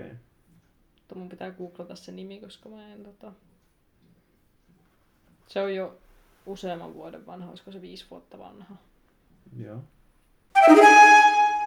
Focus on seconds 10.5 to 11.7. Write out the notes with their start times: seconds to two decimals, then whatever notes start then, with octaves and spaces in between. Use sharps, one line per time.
10.55 G5
10.62 E5
10.69 D#4
10.75 G#4
10.82 G#5